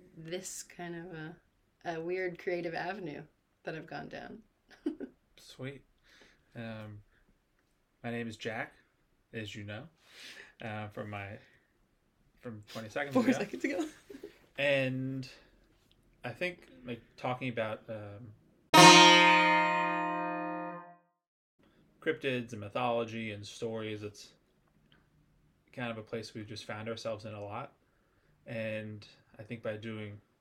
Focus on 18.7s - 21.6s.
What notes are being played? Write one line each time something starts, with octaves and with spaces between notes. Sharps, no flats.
F3 D#4